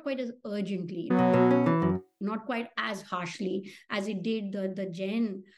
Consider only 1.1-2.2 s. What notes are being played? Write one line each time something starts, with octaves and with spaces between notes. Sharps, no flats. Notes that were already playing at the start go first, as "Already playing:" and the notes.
Already playing: F#3 B3
B2
B2
C#4
E3
F#2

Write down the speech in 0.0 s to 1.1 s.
quite as urgently,